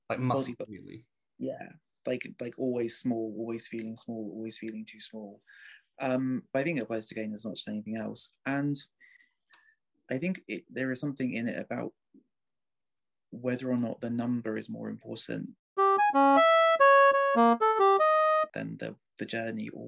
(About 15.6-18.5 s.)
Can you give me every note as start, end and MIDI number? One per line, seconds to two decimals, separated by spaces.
15.78 15.96 67
15.98 16.09 80
16.14 16.36 61
16.37 16.75 76
16.80 17.11 73
17.13 17.35 73
17.36 17.53 58
17.61 17.78 69
17.79 17.96 67
17.99 18.43 75